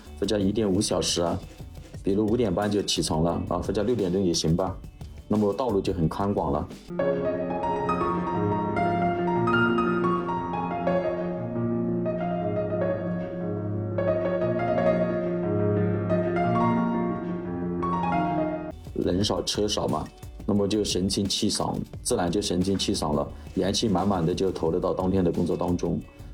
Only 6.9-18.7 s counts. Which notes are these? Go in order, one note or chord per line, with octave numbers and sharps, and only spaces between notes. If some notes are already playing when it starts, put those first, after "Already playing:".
Already playing: F3
C#3 C#5
F2
D#5
F2
F3 G#5
A#5
C#3
A#5
F2 D#6
F3 C#6
F3
A#5
G#2
G#2 A#5
F3
F5
F3
F3 F5
F3
A#5
A#2
D#6
A#2 F6
F3
D#6
F3
F3 C#6
F3
A#5
F2
F2 G#5
F3 F5
F3 C#5
F3 D#5
F3
A#2
A#2
F3
F3
F3 D#5
F3 F5
D#5
G#2
G#2 D#5
F3 D#5
C#5
F3
F3
F3
G#2
G#2
F3
F3
C#5
F3 D#5
F3 C#5
A#2 D#5
A#2 F5
D#5
F3 C#5
D#5
F3
F3
F3
G#2
G#2
F3
F3
F3 D#5
F3
F5
A#2
C#6
A#2 A#5
F3
F3
F3
F3
F2
F2
F3 C#6
F3 A#5
G#5
D#3 F5
D#3
D#5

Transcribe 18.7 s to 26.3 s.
人少车少嘛，那么就神清气爽，自然就神清气爽了，元气满满的就投入到当天的工作当中。